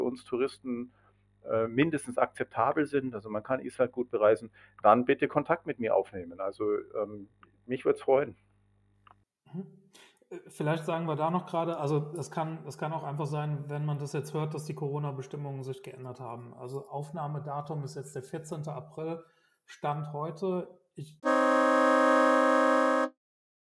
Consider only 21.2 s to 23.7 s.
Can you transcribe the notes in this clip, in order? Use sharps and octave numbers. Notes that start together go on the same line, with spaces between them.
C4 D#4 C#5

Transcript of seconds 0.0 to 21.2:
uns Touristen äh, mindestens akzeptabel sind. Also man kann Island gut bereisen. Dann bitte Kontakt mit mir aufnehmen. Also ähm, mich würde es freuen. Mhm. Vielleicht sagen wir da noch gerade, also es kann, es kann auch einfach sein, wenn man das jetzt hört, dass die Corona-Bestimmungen sich geändert haben. Also Aufnahmedatum ist jetzt der 14. April, Stand heute. Ich,